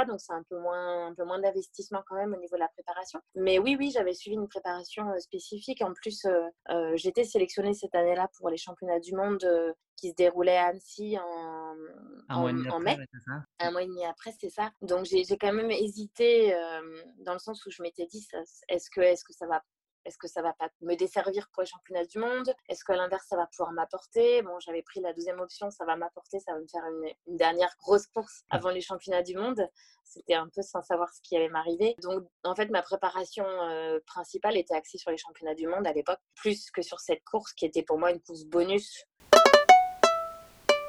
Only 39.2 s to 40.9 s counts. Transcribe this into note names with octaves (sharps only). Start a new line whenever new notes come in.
D5
E5
C#5
D5
F#5
E5
D5